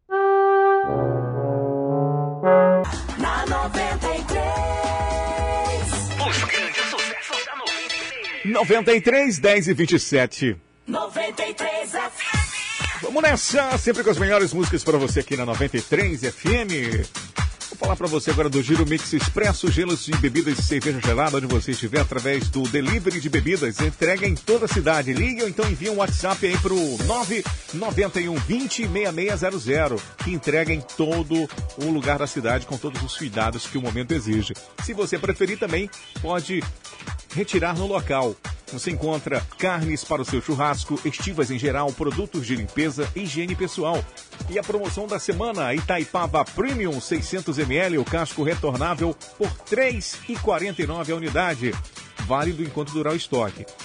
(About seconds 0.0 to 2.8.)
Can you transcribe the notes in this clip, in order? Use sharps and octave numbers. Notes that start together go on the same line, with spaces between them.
G4
C#2 B2
C#3
D3
F#3 G#4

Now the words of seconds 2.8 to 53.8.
na 93. Os grandes sucessos da 93. 93, 10 e 27. 93 FM. Vamos nessa, sempre com as melhores músicas para você aqui na 93 FM. Vou falar para você agora do Giro Mix Expresso, gelos de bebidas e cerveja gelada, onde você estiver, através do delivery de bebidas. Entrega em toda a cidade. Ligue ou então envia um WhatsApp aí pro 991 20 6600, que entrega em todo o lugar da cidade com todos os cuidados que o momento exige. Se você preferir também, pode retirar no local. Você encontra carnes para o seu churrasco, estivas em geral, produtos de limpeza e higiene pessoal. E a promoção da semana, Itaipava Premium 600ml, o casco retornável por R$ 3,49 a unidade. Válido enquanto durar o estoque.